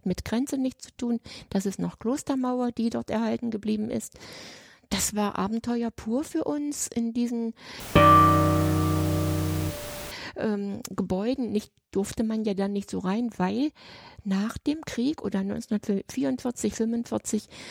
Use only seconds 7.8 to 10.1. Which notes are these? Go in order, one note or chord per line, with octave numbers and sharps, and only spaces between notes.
F#2 D#3 D5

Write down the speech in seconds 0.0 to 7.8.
mit Grenze nichts zu tun. Das ist noch Klostermauer, die dort erhalten geblieben ist. Das war Abenteuer pur für uns in diesen